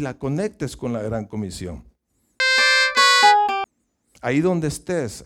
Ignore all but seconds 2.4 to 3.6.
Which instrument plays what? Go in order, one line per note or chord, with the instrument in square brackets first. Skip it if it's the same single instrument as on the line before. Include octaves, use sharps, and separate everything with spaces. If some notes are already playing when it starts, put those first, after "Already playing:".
Already playing: [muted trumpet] C5
[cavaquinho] D5
[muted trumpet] B4 [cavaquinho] C#5
[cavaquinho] G#4
G4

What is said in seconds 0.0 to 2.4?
la conectes con la gran comisión.